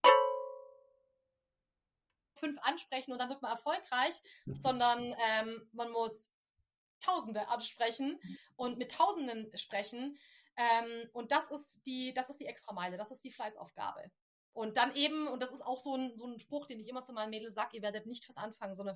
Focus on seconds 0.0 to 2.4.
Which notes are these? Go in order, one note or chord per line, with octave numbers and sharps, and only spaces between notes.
A4 C5 C#5 B5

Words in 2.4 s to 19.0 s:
fünf ansprechen und dann wird man erfolgreich, mhm. sondern ähm, man muss Tausende ansprechen und mit Tausenden sprechen. Ähm, und das ist die, das ist die Extrameile, das ist die Fleißaufgabe. Und dann eben, und das ist auch so ein, so ein Spruch, den ich immer zu meinen Mädels sage, ihr werdet nicht fürs Anfangen, sondern